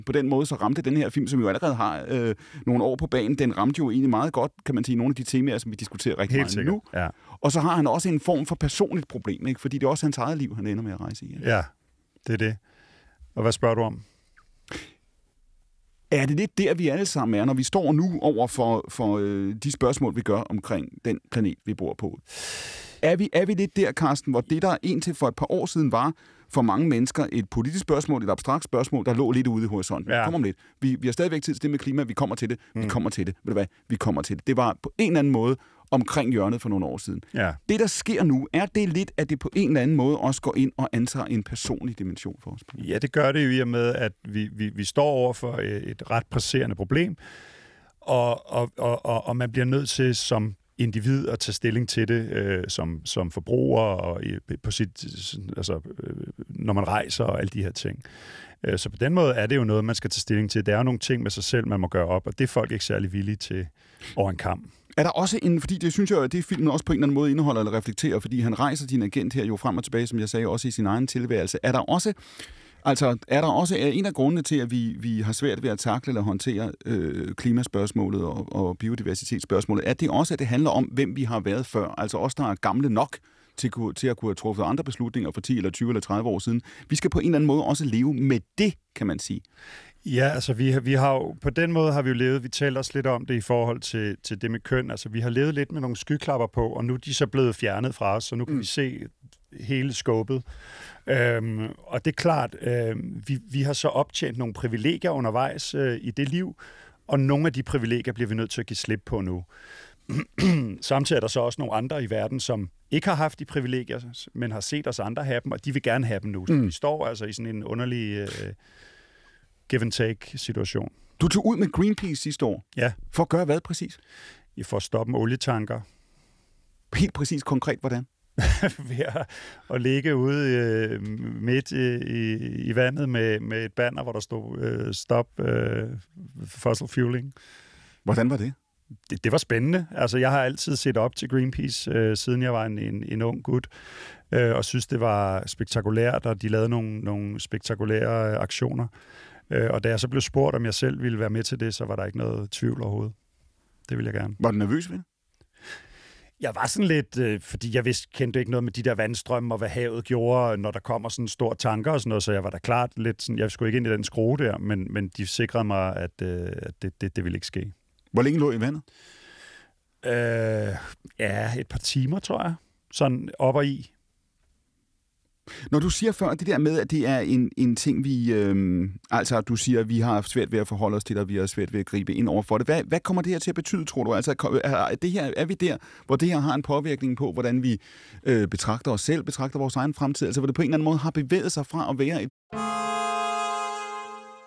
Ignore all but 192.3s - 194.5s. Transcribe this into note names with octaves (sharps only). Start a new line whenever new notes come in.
A3 G#4 C5 F5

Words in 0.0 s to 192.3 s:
På den måde så ramte den her film, som jo allerede har øh, nogle år på banen, den ramte jo egentlig meget godt, kan man sige, nogle af de temaer, som vi diskuterer rigtig Helt meget sikkert. nu. Ja. Og så har han også en form for personligt problem, ikke? fordi det er også hans eget liv, han ender med at rejse i. ja, det er det. Og hvad spørger du om? Er det lidt der, vi alle sammen er, når vi står nu over for, for øh, de spørgsmål, vi gør omkring den planet, vi bor på? Er vi, er vi lidt der, Carsten, hvor det, der indtil for et par år siden var for mange mennesker et politisk spørgsmål, et abstrakt spørgsmål, der lå lidt ude i horisonten. Ja. Kom om lidt. Vi, vi har stadigvæk tid til det med klima, vi kommer til det, vi Mm. kommer til det. Ved du hvad? Vi kommer til det. Det var på en eller anden måde omkring hjørnet for nogle år siden. Ja. Det, der sker nu, er det lidt, at det på en eller anden måde også går ind og antager en personlig dimension for os. Ja, det gør det jo i og med, at vi, vi, vi står over for et, et ret presserende problem, og, og, og, og, og man bliver nødt til som individ at tage stilling til det øh, som, som forbruger og i, på sit, altså, øh, når man rejser og alle de her ting. Øh, så på den måde er det jo noget, man skal tage stilling til. Der er jo nogle ting med sig selv, man må gøre op, og det er folk ikke særlig villige til over en kamp. Er der også en, fordi det synes jeg, at det filmen også på en eller anden måde indeholder eller reflekterer, fordi han rejser din agent her jo frem og tilbage, som jeg sagde, også i sin egen tilværelse. Er der også, altså, er der også er en af grundene til, at vi, vi har svært ved at takle eller håndtere øh, klimaspørgsmålet og, og biodiversitetsspørgsmålet, er det også, at det handler om, hvem vi har været før, altså os, der er gamle nok til, til at kunne have truffet andre beslutninger for 10 eller 20 eller 30 år siden. Vi skal på en eller anden måde også leve med det, kan man sige. Ja, altså vi har, vi har jo, på den måde har vi jo levet, vi talte også lidt om det i forhold til, til det med køn, altså vi har levet lidt med nogle skyklapper på, og nu er de så blevet fjernet fra os, så nu kan mm. vi se hele skåbet. Øhm, og det er klart, øh, vi, vi har så optjent nogle privilegier undervejs øh, i det liv, og nogle af de privilegier bliver vi nødt til at give slip på nu. Samtidig er der så også nogle andre i verden, som ikke har haft de privilegier, men har set os andre have dem, og de vil gerne have dem nu. Så Mm. vi står altså i sådan en underlig øh, give-and-take-situation. Du tog ud med Greenpeace sidste år. Ja. For at gøre hvad præcis? I får stoppe med olietanker Helt præcis konkret, hvordan? ved at, at ligge ude øh, midt i, i, i vandet med, med et banner, hvor der stod øh, stop øh, fossil fueling. Hvordan var det? det, det var spændende. Altså, jeg har altid set op til Greenpeace, øh, siden jeg var en, en, en ung gut, øh, og synes, det var spektakulært, og de lavede nogle, nogle spektakulære øh, aktioner. Øh, og da jeg så blev spurgt, om jeg selv ville være med til det, så var der ikke noget tvivl overhovedet. Det ville jeg gerne. Var du nervøs ved? Jeg var sådan lidt, øh, fordi jeg vidste, kendte ikke noget med de der vandstrømme og hvad havet gjorde, når der kommer sådan en stor tanker og sådan noget, så jeg var da klart lidt sådan, jeg skulle ikke ind i den skrue der, men, men de sikrede mig, at, øh, at det, det, det ville ikke ske. Hvor længe lå I i vandet? Øh, ja, et par timer, tror jeg. Sådan op og i. Når du siger før det der med, at det er en, en ting, vi... Øhm, altså, du siger, at vi har haft svært ved at forholde os til det, og vi har svært ved at gribe ind over for det. Hvad, hvad kommer det her til at betyde, tror du? Altså, er, det her, er vi der, hvor det her har en påvirkning på, hvordan vi øh, betragter os selv, betragter vores egen fremtid? Altså, hvor det på en eller anden måde har bevæget sig fra at være et